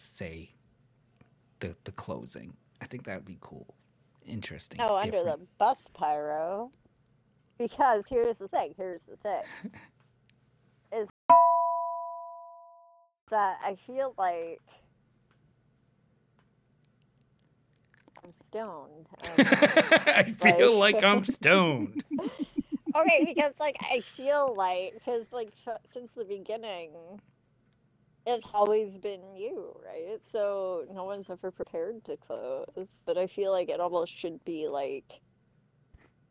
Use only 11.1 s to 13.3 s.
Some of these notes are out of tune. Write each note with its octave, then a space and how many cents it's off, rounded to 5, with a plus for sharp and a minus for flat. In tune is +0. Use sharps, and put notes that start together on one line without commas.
F5 -40 B5 +0